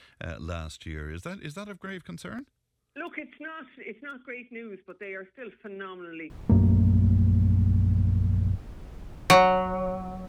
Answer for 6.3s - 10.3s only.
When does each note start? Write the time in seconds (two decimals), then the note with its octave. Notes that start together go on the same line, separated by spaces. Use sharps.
6.49 A#1 F#2 A3 A#3
9.30 F#3